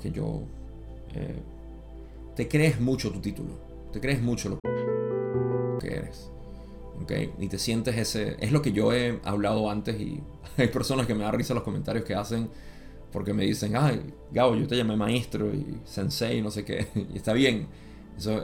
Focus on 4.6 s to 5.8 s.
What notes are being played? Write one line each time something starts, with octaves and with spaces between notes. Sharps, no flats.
B2 A3 B4
A4
G4
B2 A3 G4
B4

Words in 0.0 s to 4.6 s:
que yo... Eh, te crees mucho tu título, te crees mucho lo